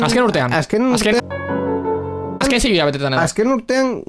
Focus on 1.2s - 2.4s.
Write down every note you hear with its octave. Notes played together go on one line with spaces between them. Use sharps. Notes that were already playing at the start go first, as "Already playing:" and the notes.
Already playing: F#1
C#5
F#2 C#3 F#3 B4
A4
F#1 A4
C#3 F#3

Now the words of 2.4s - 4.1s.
azken sei hilabetetan edo. Azken urtean